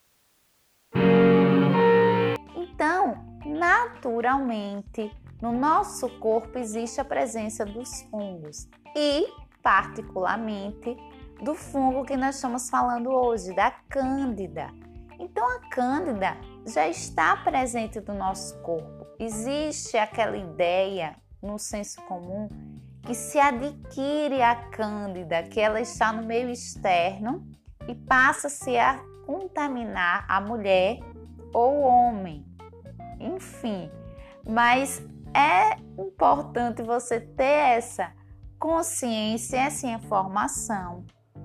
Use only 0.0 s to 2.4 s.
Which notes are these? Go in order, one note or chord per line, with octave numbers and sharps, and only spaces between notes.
C#3 F#3 G3 A#3
A#4 C5 A#5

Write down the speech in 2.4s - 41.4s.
Então, naturalmente, no nosso corpo existe a presença dos fungos e, particularmente, do fungo que nós estamos falando hoje, da Cândida. Então, a Cândida já está presente no nosso corpo. Existe aquela ideia no senso comum que se adquire a Cândida, que ela está no meio externo e passa-se a contaminar a mulher ou homem enfim. Mas é importante você ter essa consciência, essa informação